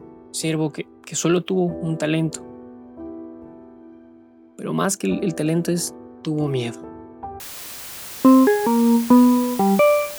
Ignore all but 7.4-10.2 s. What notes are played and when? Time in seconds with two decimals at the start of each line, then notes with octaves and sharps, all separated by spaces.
8.25 C4
8.47 G#4
8.66 A#3
9.10 B3
9.59 G3
9.79 D5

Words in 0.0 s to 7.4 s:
siervo que, solo tuvo un talento. Pero más que el, el talento es, tuvo miedo.